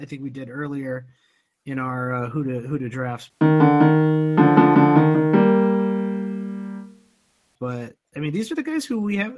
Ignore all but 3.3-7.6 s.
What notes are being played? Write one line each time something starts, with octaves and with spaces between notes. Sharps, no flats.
D#3
D3
D#3
D3 F3
D3 F3
D3 F3
D#3
D#3
G3 A#3